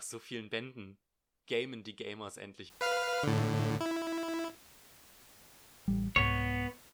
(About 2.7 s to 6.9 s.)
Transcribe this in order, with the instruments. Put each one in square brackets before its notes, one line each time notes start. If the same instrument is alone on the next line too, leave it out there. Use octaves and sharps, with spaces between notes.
[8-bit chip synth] B4 F5 F6
A2 D3
E4
[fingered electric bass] A1 G3
[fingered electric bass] C2 G#2 [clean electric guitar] B3 C#5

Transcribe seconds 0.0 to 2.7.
so vielen Bänden gamen die Gamers endlich